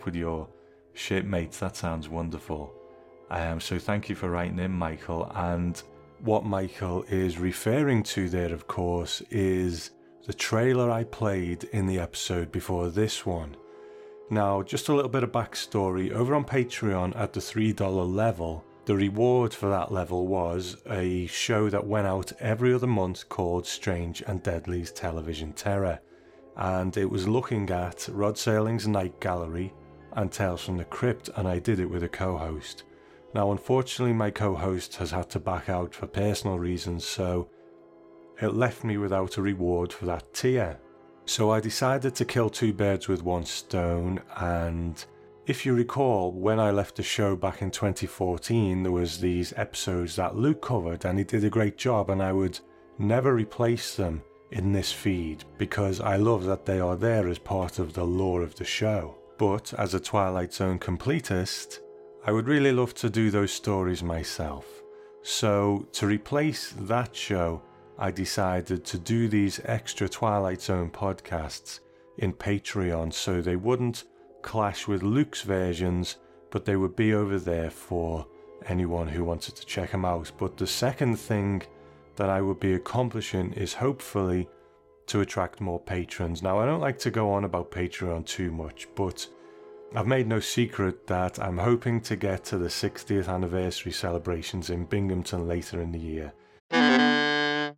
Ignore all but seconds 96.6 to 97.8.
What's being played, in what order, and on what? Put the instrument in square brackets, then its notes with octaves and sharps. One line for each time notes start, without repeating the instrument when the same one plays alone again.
[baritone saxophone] E3 [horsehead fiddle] B3
[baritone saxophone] D3
C3
D3